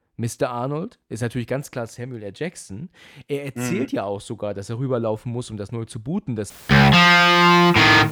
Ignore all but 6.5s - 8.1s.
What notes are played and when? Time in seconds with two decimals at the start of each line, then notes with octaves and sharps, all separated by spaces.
6.71 C#2
6.93 F3
7.76 A2 D#3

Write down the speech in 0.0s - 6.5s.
Mr. Arnold ist natürlich ganz klar Samuel L. Jackson. Er erzählt ja auch sogar, dass er rüberlaufen muss, um das neu zu booten, das